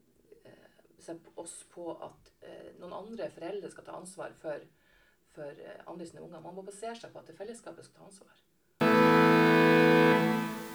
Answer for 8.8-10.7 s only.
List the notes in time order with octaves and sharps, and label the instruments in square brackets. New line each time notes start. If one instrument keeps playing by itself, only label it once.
[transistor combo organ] E3 A3 B3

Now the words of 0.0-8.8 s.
på- oss på at noen andre foreldre skal ta ansvar for, for eh, andre sine unger. Man må basere seg på at det fellesskapet skal ta ansvar.